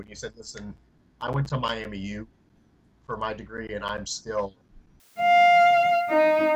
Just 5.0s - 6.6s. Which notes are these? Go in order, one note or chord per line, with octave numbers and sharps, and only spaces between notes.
F5
D#4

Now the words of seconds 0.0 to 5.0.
And he said, Listen, I went to Miami U for my degree, and I'm still